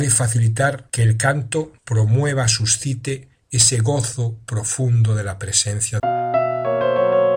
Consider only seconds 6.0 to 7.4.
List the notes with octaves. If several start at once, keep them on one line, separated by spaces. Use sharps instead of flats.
B2 F5
B2 E5
A#3 C#5
C5
F#3 C#5
C#5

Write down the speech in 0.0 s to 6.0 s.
de facilitar que el canto promueva, suscite ese gozo profundo de la presencia